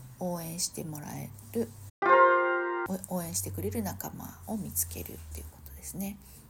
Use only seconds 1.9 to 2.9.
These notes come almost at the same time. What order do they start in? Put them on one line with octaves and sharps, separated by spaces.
G4 F4 C5 A#4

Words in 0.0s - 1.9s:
応援してもらえる